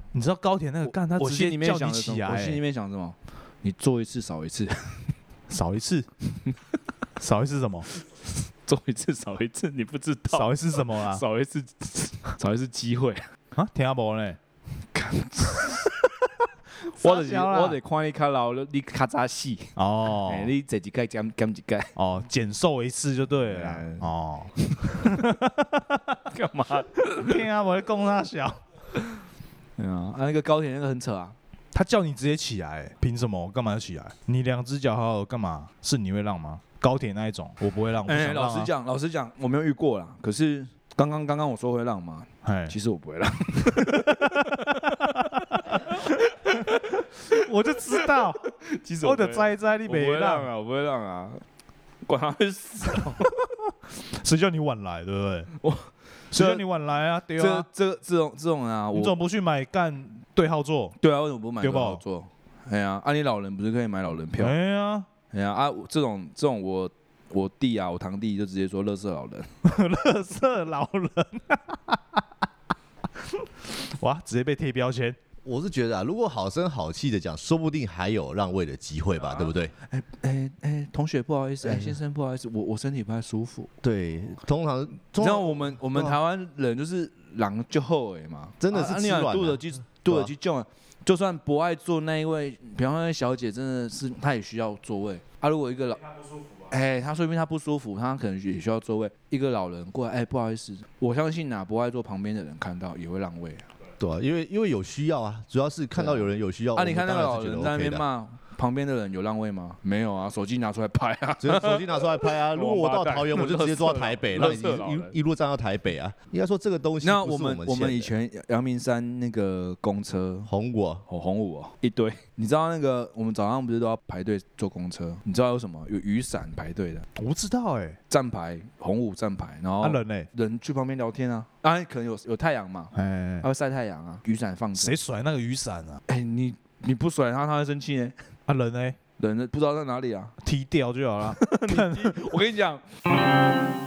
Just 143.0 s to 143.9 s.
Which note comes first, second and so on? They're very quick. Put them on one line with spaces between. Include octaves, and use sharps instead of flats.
F3 C#3 G3 C4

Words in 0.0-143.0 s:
你知道高铁那个干他我心里面直接叫想的什么？你起来、我心里面想什么？你做一次少一次，少一次，少一次什么？做一次少一次，你不知道少一次什么啊？少一次少一次机会。啊，听下无呢？我就是傻小啦我得看你较老，你较早死。哦 哎，你这一盖减减一盖，哦，减瘦一次就对了。哦，干嘛？听下无供他小，对啊，啊那个高铁那个很扯啊。他叫你直接起来，凭什么？我干嘛要起来？你两只脚好好干嘛？是你会让吗？高铁那一种，我不会让。哎，老实，讲，老实讲，我没有遇过啦。可是刚刚刚刚我说会让嘛，哎，其实我不会让。我就知道，其实我的栽栽你我不会没让，啊，我不会让啊，管他去死。谁叫你晚来，对不对？我谁叫你晚来啊？对这啊，这这种这种人啊，我你怎么不去买干对号座？对啊，为什么不买对吧多少座？哎呀，啊，你老人不是可以买老人票？哎呀，哎呀，啊，这种这种我我弟啊，我堂弟就直接说乐色老人。乐色老人，哇，直接被贴标签。我是觉得啊，如果好声好气的讲，说不定还有让位的机会吧，对不对？哎哎哎，同学不好意思，哎哎先生不好意思，我我身体不太舒服。对，通常你通常知道我们我们台湾人就是狼就后尾嘛，真的是啊你软的肚子去肚子去救，就算不爱坐那一位，比方说那小姐真的是她也需要座位啊。如果一个老哎，他说明他不舒服，他可能也需要座位。一个老人过来，哎，不好意思，我相信哪不爱坐旁边的人看到也会让位啊。对啊，因为因为有需要啊，主要是看到有人有需要。啊，你看那个老人在那，边骂旁边的人有让位吗？没有啊，手机拿出来拍啊。只是手机拿出来拍啊。如果我到桃园，我就直接坐到台北，让你垃圾老人一 一路站到台北啊。应该说这个东西那我们我们以前阳明山那个公车红五哦，红五哦，一堆。你知道那个我们早上不是都要排队坐公车？你知道有什么？有雨伞排队的，我不知道哎，站牌红五站牌，然后啊人呢？人去旁边聊天啊。啊，可能有有太阳嘛，哎他，会晒太阳啊，雨伞放。谁甩那个雨伞啊？哎，你你不甩他，他会生气呢。啊人呢？人呢不知道在哪里啊。踢掉就好了。我跟你讲，